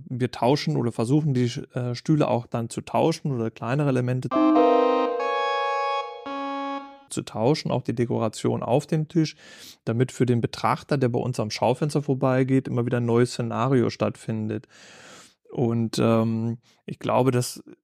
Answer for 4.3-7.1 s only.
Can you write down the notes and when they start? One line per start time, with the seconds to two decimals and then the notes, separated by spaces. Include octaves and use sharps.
4.31 C4 D#4 E5 D6
4.55 C4 D#4 A#4 B4 F5
5.20 C#5 G#5
6.26 C#4